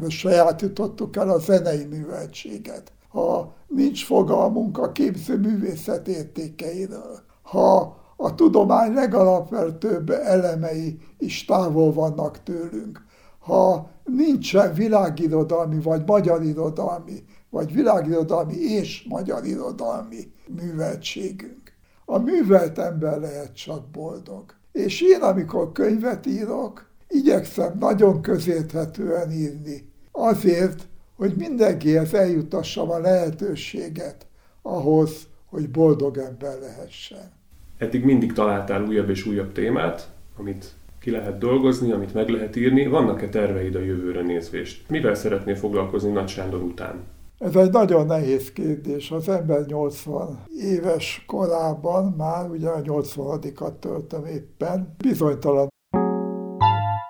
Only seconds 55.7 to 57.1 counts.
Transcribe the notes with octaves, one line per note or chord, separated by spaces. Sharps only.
F#3 A3 C4 G#4
G#2 F5 A5 B5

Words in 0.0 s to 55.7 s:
sajátítottuk el a zenei műveltséget, ha nincs fogalmunk a képző művészet értékeiről, ha a tudomány legalapvetőbb elemei is távol vannak tőlünk, ha nincsen világirodalmi, vagy magyar irodalmi, vagy világirodalmi és magyar irodalmi műveltségünk. A művelt ember lehet csak boldog. És én, amikor könyvet írok, igyekszem nagyon közérthetően írni. Azért, hogy mindenkihez eljutassam a lehetőséget ahhoz, hogy boldog ember lehessen. Eddig mindig találtál újabb és újabb témát, amit ki lehet dolgozni, amit meg lehet írni. Vannak-e terveid a jövőre nézvést? Mivel szeretnél foglalkozni Nagy Sándor után? Ez egy nagyon nehéz kérdés. Az ember 80 éves korában, már ugye a 80-at töltöm éppen, bizonytalan